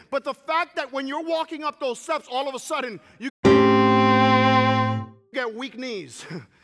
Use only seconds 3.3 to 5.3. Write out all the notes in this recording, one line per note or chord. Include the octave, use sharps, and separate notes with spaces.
A2 C4 C#4 G4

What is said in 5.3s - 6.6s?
get weak knees.